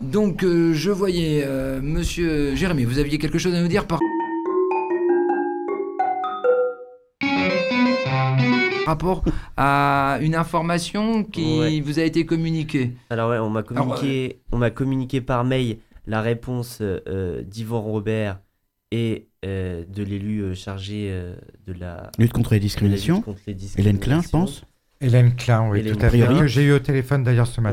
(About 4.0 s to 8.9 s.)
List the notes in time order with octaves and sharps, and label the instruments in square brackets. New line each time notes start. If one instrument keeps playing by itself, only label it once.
[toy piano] E4
E4
F#4
A5
F4
D4
D4
G4
F#5
D#6
B4
[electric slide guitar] C#4
F#3
C5
B3
C5
C3
B3
F#4
G4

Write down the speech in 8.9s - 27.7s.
rapport à une information qui Ouais. vous a été communiquée? Alors ouais, on m'a Alors, communiqué, on m'a communiqué par mail la réponse euh, d'Yvan Robert et euh, de l'élu euh, chargé euh, de la Lutte contre les discriminations. contre les Hélène Klein, je pense. Hélène Klein, oui, Hélène tout à fait. Que j'ai eu au téléphone d'ailleurs ce matin.